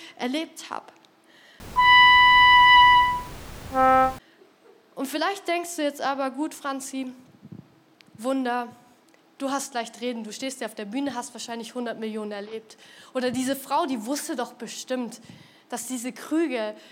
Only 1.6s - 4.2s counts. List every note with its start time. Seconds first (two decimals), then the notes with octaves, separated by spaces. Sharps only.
1.79 B5
3.73 C4